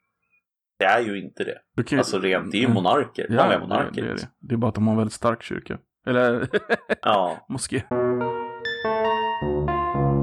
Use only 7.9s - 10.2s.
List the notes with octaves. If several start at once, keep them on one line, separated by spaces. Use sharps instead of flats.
B2
A#4
A6
A3
A#5
D2
F4
C#2